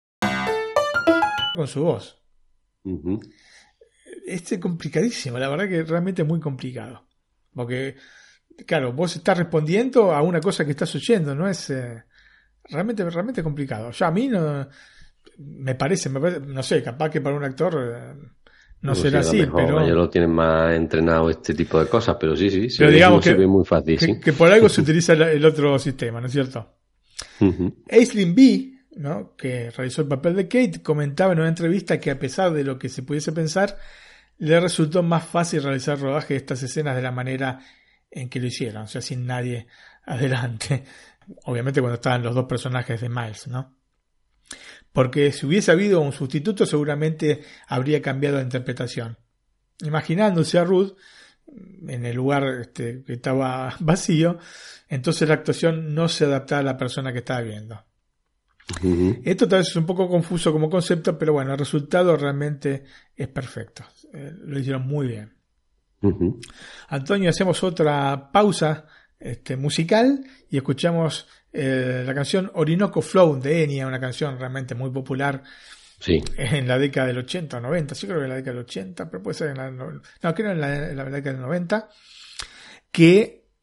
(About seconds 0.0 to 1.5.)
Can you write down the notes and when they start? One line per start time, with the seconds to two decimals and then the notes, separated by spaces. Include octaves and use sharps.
0.22 C2
0.47 A4
0.76 D5
0.94 F6
1.07 E4
1.22 G#5
1.38 F#7